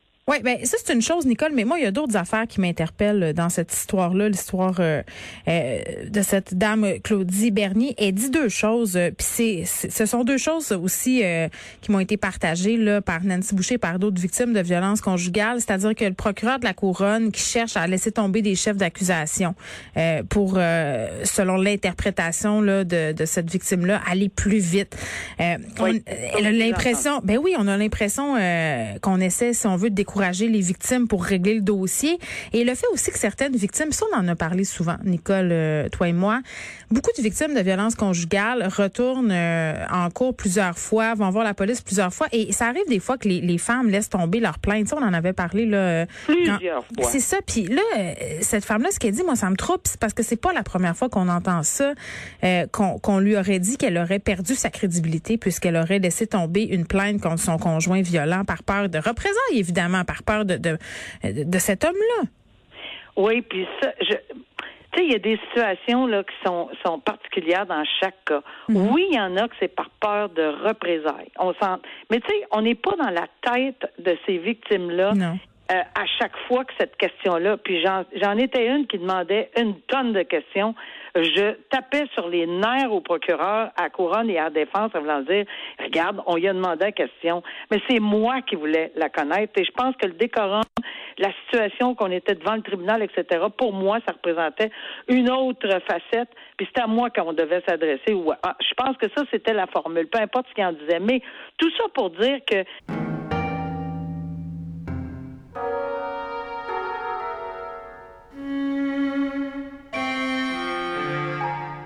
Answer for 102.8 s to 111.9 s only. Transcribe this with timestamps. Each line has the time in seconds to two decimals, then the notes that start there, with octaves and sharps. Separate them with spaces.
102.89 E2 A2 D#3
103.31 F2 E3 C#4 A#4 D5 G5
104.88 F2 C3
105.55 A#3 B3 C#4 A#4
106.68 F#4 G#4 A4
107.20 E5
108.34 C#4
109.93 C4 E5 G5 C#6 D7
110.52 F3
110.93 D3
111.41 G#5 A#5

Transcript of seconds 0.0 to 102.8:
Oui, ben ça c'est une chose, Nicole, mais moi il y a d'autres affaires qui m'interpellent euh, dans cette histoire-là, l'histoire euh, euh, de cette dame Claudie Bernier. Elle dit deux choses, puis c'est, ce sont deux choses aussi qui m'ont été partagées là par Nancy Boucher, par d'autres victimes de violences conjugales, c'est-à-dire que le procureur de la couronne qui cherche à laisser tomber des chefs d'accusation pour, selon l'interprétation là de, de cette victime-là, aller plus vite. on, elle a l'impression, ben oui, on a l'impression qu'on essaie, si on veut, de découvrir encourager les victimes pour régler le dossier. Et le fait aussi que certaines victimes, ça on en a parlé souvent, Nicole, euh, toi et moi, beaucoup de victimes de violences conjugales retournent euh, en cours plusieurs fois, vont voir la police plusieurs fois. Et ça arrive des fois que les, les femmes laissent tomber leur plainte. Ça, on en avait parlé là. Euh, plusieurs fois. C'est ça. Puis là, cette femme-là, ce qu'elle dit, moi, ça me trouble, c'est parce que c'est pas la première fois qu'on entend ça, qu'on lui aurait dit qu'elle aurait perdu sa crédibilité puisqu'elle aurait laissé tomber une plainte contre son conjoint violent par peur de représailles, évidemment par peur de, de, de cet homme-là. Oui, puis ça, je, tu sais, il y a des situations là qui sont, sont particulières dans chaque cas. Mhm. Oui, il y en a que c'est par peur de représailles. On sent, mais tu sais, on n'est pas dans la tête de ces victimes-là. Euh, à chaque fois que cette question-là, puis j'en étais une qui demandait une tonne de questions, je tapais sur les nerfs au procureur, à couronne et à défense en voulant dire, regarde, on y a demandé la question, mais c'est moi qui voulais la connaître. Et je pense que le décorum, la situation qu'on était devant le tribunal, etc., pour moi, ça représentait une autre facette, puis c'était à moi qu'on devait s'adresser. Je pense que ça, c'était la formule, peu importe ce qu'il en disait. Mais tout ça pour dire que